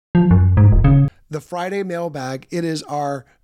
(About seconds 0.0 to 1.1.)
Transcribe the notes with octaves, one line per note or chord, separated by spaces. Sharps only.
F3
F#2
G#2
D#1
C#3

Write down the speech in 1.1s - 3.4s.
The Friday mailbag, it is our